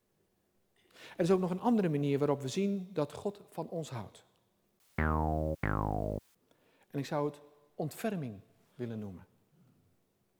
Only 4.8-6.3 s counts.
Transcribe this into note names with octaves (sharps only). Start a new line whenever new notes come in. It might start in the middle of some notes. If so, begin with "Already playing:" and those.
D#2
G#1